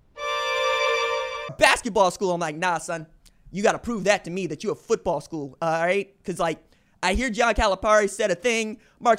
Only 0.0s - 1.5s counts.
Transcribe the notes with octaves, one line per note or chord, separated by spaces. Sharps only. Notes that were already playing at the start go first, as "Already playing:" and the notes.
A#4 C5 D5 D6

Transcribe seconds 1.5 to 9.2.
basketball school. I'm like, nah, son, you got to prove that to me that you're a football school, all right? Because, like, I hear John Calipari said a thing. Mark